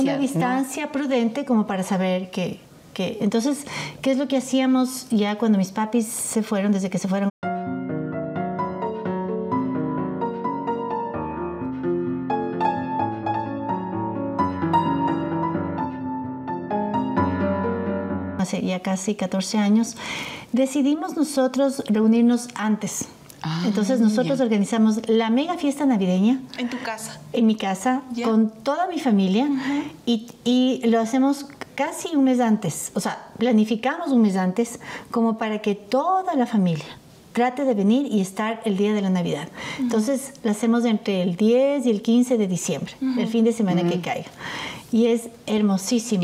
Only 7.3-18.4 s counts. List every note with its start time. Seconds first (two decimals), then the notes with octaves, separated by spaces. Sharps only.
7.43 F#3 F5
7.66 C3
7.89 D#3
8.12 D#3 E5
8.36 F#3 F5
8.59 F#3 B5
8.82 A3 A#5
9.05 F#3
9.28 A3
9.51 C3 B5
9.75 D#3
9.98 F#3
10.21 A#3 A#5
10.44 C#3 B5
10.67 A#3 A#5
10.90 A#3 A5
11.14 D#2
11.37 F3
11.60 C3
11.83 F3
12.06 C3
12.30 A3 G#5
12.53 F3
12.61 A5
12.65 G#5
12.76 C3
12.99 A2 G#5
13.23 A2 G#5
13.34 A5
13.46 C#4
13.69 F#3 A#5
13.92 A2
14.15 C#4
14.39 F#2 B5
14.62 E3
14.73 A#5
14.85 C#3
15.08 E3 A#5
15.31 E3
15.43 B5
15.54 F#2
15.78 C3 A5
16.01 C3
16.24 C3
16.48 F3 A5
16.70 G#3 G#5
16.93 C3 A#5
17.17 F#2 B5
17.40 G3
17.63 A#3
17.86 G3
18.10 F#2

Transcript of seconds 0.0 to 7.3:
una ¿no? distancia prudente como para saber que, que- entonces qué es lo que hacíamos ya cuando mis papis se fueron desde que se fueron